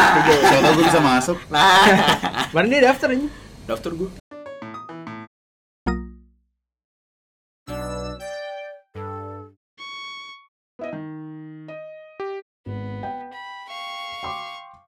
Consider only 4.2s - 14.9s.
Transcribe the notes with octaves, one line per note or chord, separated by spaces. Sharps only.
D4
C#5
A2
D#6
E3
A2
B1 F#3 A#3 F4 D#6 A#6
B1 B2 D4 E6
D5 G5
G2 A4
C#6
B3 E4 D#5
D#3
D#5
G4
G#1 B3
G5
B5
F5 C#6
G5 C6 D6